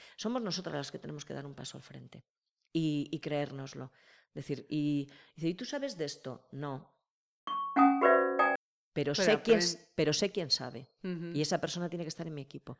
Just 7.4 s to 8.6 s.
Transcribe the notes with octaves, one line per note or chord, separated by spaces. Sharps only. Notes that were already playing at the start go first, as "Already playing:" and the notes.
C#6
C#4 F#5 G#5 A#5 D#6
F#4 G4 B4 C5 D5 E5
D5 G5 G#5 A#5 D#6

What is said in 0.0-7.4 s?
somos nosotras las que tenemos que dar un paso al frente y, y creérnoslo. Decir, y, y, tú sabes de esto? No.